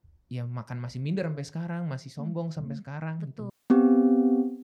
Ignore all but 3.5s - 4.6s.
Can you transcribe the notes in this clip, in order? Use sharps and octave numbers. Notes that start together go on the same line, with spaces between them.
B3 C4 G4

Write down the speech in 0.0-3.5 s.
ya makan masih minder sampai sekarang masih sombong sampai sekarang gitu Betul.